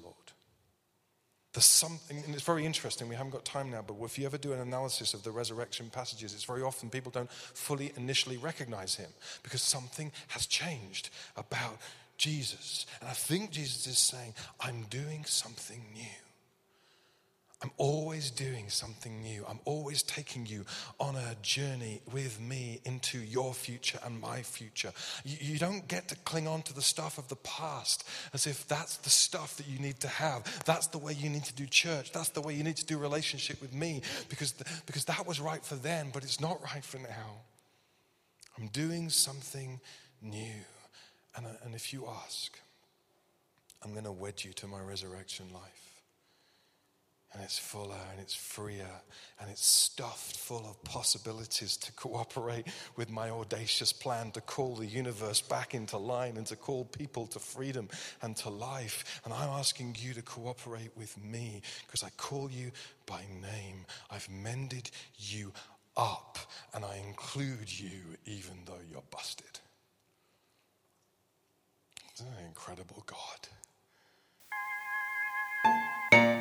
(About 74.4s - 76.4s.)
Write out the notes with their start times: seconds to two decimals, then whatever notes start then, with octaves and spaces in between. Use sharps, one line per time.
74.52 G#5 C6
75.65 A5
76.12 A#2 D5 A#5 C#7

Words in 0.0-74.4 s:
Lord. There's something, and it's very interesting. We haven't got time now, but if you ever do an analysis of the resurrection passages, it's very often people don't fully initially recognize him because something has changed about Jesus. And I think Jesus is saying, I'm doing something new. I'm always doing something new. I'm always taking you on a journey with me into your future and my future. You, you, don't get to cling on to the stuff of the past as if that's the stuff that you need to have. That's the way you need to do church. That's the way you need to do relationship with me because, the, because that was right for then, but it's not right for now. I'm doing something new. And, uh, and if you ask, I'm going to wed you to my resurrection life. And it's fuller and it's freer and it's stuffed full of possibilities to cooperate with my audacious plan to call the universe back into line and to call people to freedom and to life. And I'm asking you to cooperate with me because I call you by name. I've mended you up and I include you even though you're busted. It's an incredible God.